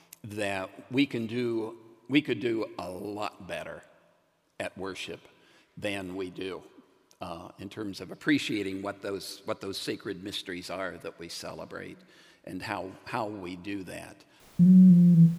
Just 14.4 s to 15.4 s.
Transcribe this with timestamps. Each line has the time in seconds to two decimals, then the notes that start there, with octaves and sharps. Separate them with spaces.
14.59 F3
14.66 F#3
14.90 F3
15.14 E3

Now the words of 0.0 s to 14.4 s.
that we can do, we could do a lot better at worship than we do uh, in terms of appreciating what those, what those sacred mysteries are that we celebrate and how, how we do that.